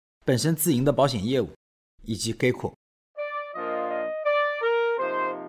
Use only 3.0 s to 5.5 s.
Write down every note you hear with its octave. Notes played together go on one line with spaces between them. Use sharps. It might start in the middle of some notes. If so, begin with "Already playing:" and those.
D5
A#2 F3 A#3 D4 F4 D#5
D#5
D5
A#4
C3 F3 A#3 D#4 C5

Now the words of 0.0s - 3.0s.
本身自营的保险业务，以及 Geico。